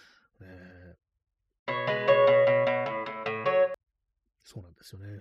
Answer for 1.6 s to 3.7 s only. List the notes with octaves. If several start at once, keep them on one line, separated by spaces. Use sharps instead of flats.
B2 C#5
G#3 B4
B2 C#5
B2
B2
B2
A2
A2
A2
F#3 C#5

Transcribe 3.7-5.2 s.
そうなんですよね。